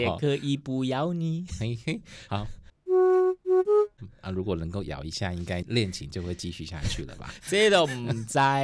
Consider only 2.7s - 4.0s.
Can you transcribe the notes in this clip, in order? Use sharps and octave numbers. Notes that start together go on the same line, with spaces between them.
F#4
F#4
G#4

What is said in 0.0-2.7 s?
也可以不咬你。嘿嘿，好